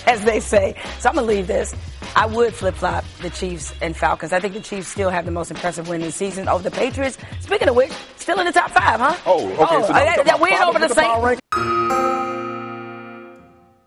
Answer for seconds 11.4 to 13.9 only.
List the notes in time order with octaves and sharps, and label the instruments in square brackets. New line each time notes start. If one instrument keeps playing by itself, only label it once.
[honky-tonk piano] A#2 D#6
[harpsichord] C4